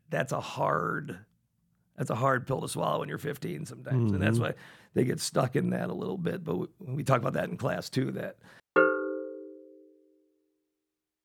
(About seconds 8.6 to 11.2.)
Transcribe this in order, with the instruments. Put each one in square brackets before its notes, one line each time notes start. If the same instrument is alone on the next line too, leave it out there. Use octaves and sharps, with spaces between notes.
[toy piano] D#4 G4 A4 B4 C5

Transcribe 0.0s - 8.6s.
that's a hard that's a hard pill to swallow when you're 15 sometimes, and that's Mhm. why they get stuck in that a little bit. But we, we talk about that in class too. That